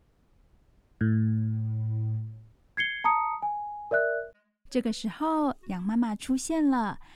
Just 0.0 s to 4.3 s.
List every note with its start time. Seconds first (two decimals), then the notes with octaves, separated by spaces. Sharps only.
1.01 A2
2.77 G#6 C7 C#7 G7
3.04 A5 A#5 D#6 C#7
3.42 G#5
3.91 A#4 D5 E5 F#6